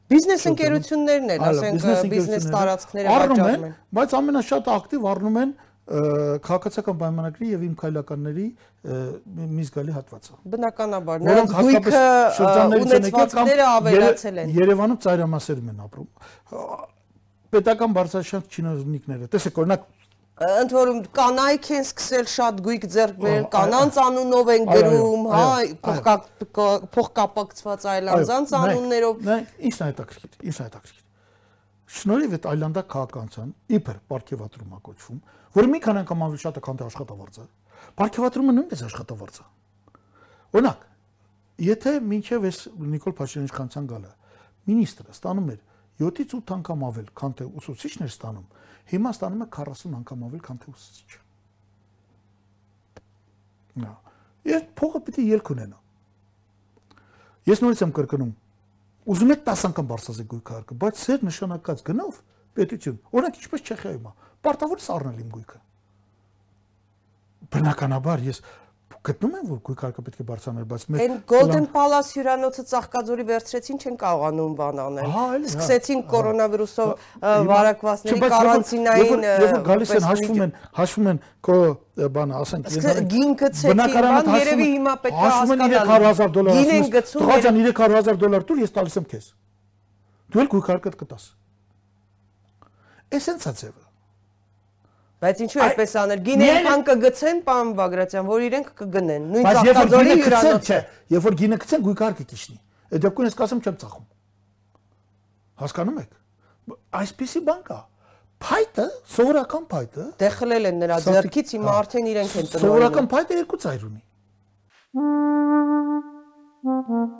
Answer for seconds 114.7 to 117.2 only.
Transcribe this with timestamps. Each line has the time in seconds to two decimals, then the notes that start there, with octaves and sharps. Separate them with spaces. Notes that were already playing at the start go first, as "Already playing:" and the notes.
114.94 C4
114.99 D4
116.64 C4
116.87 A#3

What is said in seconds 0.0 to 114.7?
Բիզնես ընկերություններն են, ասենք բիզնես տարածքները վաճառում են, բայց ամենաշատ ակտիվ առնում են քաղաքացիական պայմանագրի եւ իմ քայլականների մի զգալի հատվածը։ Բնականաբար, նրանց գույքը ունեցվածքները ավելացել են։ Երևանում ծայրամասերում են ապրում։ Պետական բարձրաշանց չինովնիկները, տեսեք, օրինակ ընդ որում կանայք են սկսել շատ գույք ձեռք բերել, կանանց անունով են գրում, հա, փոխկապակցված այլ անձանց անուններով։ է հետաքրքիր, է հետաքրքիր։ Շնորհիվ այդ այլանդակ քաղաքացիան իբր ապարքեվատրում է կոչվում, որը մի քան անգամ ավելի շատ է, քան թե աշխատավարձը։ Ապարքեվատրումը նույնպես աշխատավարձ է։ Օրինակ, եթե մինչև այս Նիկոլ Փաշինյանի իշխանության գալը մինիստրը ստանում էր 7-ից 8 անգամ ավել, քան թե ուսուցիչն էր ստանում, հիմա ստանում է 40 անգամ ավել, քան թե ուսուցիչը։ Նա։ Ես փողը պիտի ելք ունենա։ Ես նորից եմ կրկնում։ Ուզում եք 10 անգամ բարձրացնել գույքարկը, բայց ծեր նշանակած գնով պետություն, օրինակ ինչպես Չեխիայում է, պարտավոր է առնել իմ գույքը։ Բնականաբար ես գտնում են որ գույքարկը պետք է բարձրանալ, բայց մենք Այն Golden Palace հյուրանոցը ծաղկաձորի վերցրեցին, չեն կարողանում բան անել։ հա, Սկսեցին կորոնավիրուսով վարակվածների կարանտինային Երբ գալիս են հաշվում են, հաշվում են քո բանը, ասենք, գին գցեցին, բան երևի հիմա պետք է հասկանալ։ 300000 դոլար ասում ես, տղա ջան 300000 դոլար տուր, ես տալիս եմ քեզ։ Դու էլ գույքարկդ կտաս։ Էսենցա ձևը Բայց ինչու այդպես անել։ Գինեն ան կգցեն, պարոն Բագրատյան, որ իրենք կգնեն։ Նույն ծաղկաձորի հյուրանոցը։ Երբ որ գինը գցեն, գույքարկը կիշնի։ Այդ դեպքում ես կասեմ չեմ ծախում։ Հասկանում եք։ Այսպեսի բան կա։ Փայտը Սովորական փայտը Դե խլել են նրա ձեռքից, հիմա արդեն իրենք են տնօրինում։ Սովորական փայտը երկու ծայր ունի։